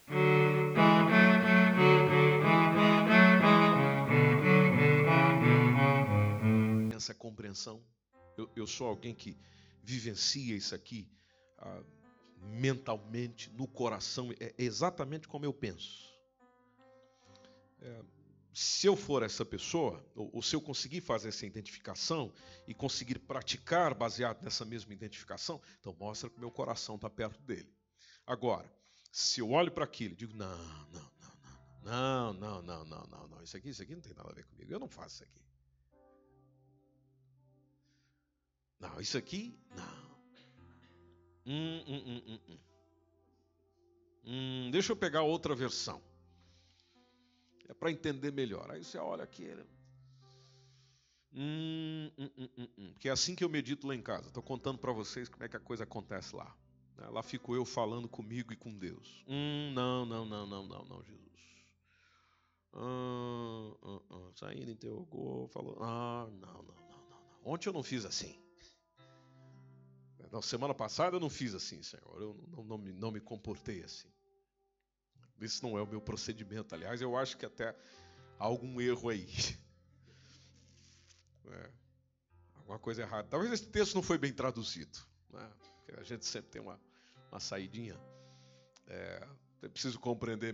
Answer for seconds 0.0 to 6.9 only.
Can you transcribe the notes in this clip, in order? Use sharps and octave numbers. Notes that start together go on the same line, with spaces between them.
D3 F#3
E3 G#3
F#3 A3
F#3 A3
D3 F#3
D3 F#3
E3 G#3
E3 G#3
F#3 A3
E3 G#3
C#3
B2 D3
D3 F#3
B2 D3
C#3 E3
B2 D3
C#3
G#2
A2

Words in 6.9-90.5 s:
essa compreensão. Eu, eu sou alguém que vivencia isso aqui ah, mentalmente, no coração. É exatamente como eu penso. É, se eu for essa pessoa, ou, ou, se eu conseguir fazer essa identificação e conseguir praticar baseado nessa mesma identificação, então mostra que meu coração está perto dele. Agora, se eu olho para aquilo e digo, não, não, não, não, não, não, não, não, não, isso aqui, isso aqui não tem nada a ver comigo, eu não faço isso aqui. Não, isso aqui, não. Hum, hum, hum, hum, hum. hum deixa eu pegar outra versão. É para entender melhor. Aí você olha aqui. Hum, hum, hum, hum, hum. Que é assim que eu medito lá em casa. Estou contando para vocês como é que a coisa acontece lá. Lá fico eu falando comigo e com Deus. Hum, não, não, não, não, não, não, Jesus. Ah, ah, ah. Saindo, interrogou, falou. Ah, não, não, não, não, não. ontem eu não fiz assim. Na semana passada eu não fiz assim, Senhor. Eu não, não, me, não me comportei assim. Esse não é o meu procedimento. Aliás, eu acho que até há algum erro aí. É, alguma coisa errada. Talvez esse texto não foi bem traduzido. Né? a gente sempre tem uma, uma saidinha. É, eu preciso compreender